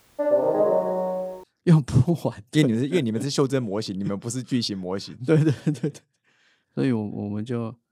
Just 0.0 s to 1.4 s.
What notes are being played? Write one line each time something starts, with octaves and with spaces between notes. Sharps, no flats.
D4
C3
D#3
G#3
F#3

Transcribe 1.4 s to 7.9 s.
用不完。因为你们是因为你们是袖珍模型，你们不是巨型模型。对对对对，所以我我们就